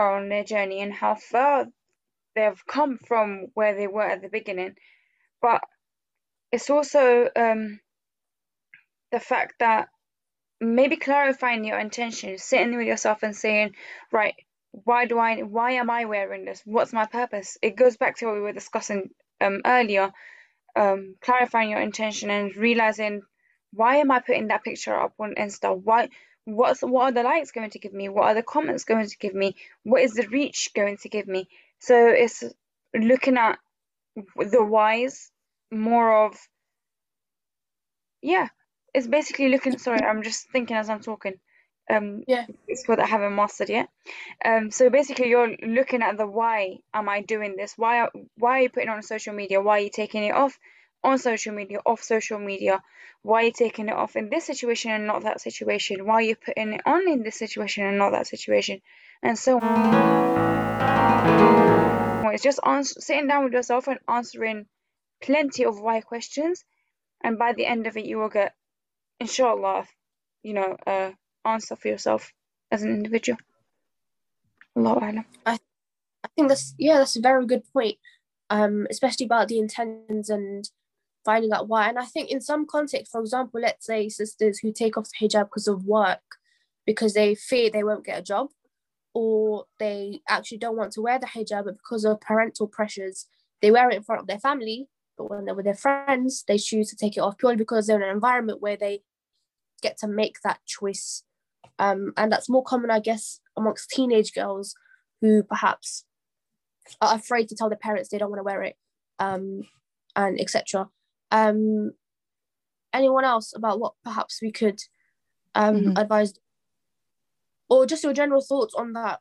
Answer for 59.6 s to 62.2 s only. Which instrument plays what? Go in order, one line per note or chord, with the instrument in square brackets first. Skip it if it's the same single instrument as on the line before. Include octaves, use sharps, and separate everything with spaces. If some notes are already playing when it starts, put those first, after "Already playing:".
Already playing: [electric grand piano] A3 [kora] A#3
[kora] B3
C4
[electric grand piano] E3 [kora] B3 C#4
[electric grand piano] A1
[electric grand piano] A1 [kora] C4
[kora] C#4
A#3 C4
B3
C4
[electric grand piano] E3 [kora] A3 B3
[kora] G#3 A#3
F3
[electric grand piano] A1 [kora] F#3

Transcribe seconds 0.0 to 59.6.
are on their journey and how far they've come from where they were at the beginning. But it's also um, the fact that maybe clarifying your intention, sitting with yourself and saying, right, why do I, why am I wearing this? What's my purpose? It goes back to what we were discussing um, earlier um, clarifying your intention and realizing why am I putting that picture up on Insta? Why? What's what are the likes going to give me? What are the comments going to give me? What is the reach going to give me? So it's looking at the whys more of yeah. It's basically looking. Sorry, I'm just thinking as I'm talking. Um, Yeah. it's what I haven't mastered yet. Um, so basically, you're looking at the why am I doing this? Why are, why are you putting it on social media? Why are you taking it off on social media, off social media? Why are you taking it off in this situation and not that situation? Why are you putting it on in this situation and not that situation? And so